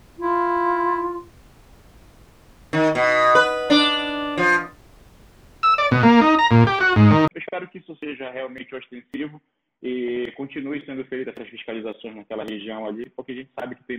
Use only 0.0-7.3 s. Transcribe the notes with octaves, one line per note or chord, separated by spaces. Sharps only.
E4 F4
D#3
B2
B4
D4
F3
E6
D5
B2
A#3
D#4
A#5
A#2
G4
F#4
G#2
D#3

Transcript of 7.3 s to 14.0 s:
Eu espero que isso seja realmente ostensivo e continue sendo feitas essas fiscalizações naquela região ali, porque a gente sabe que tem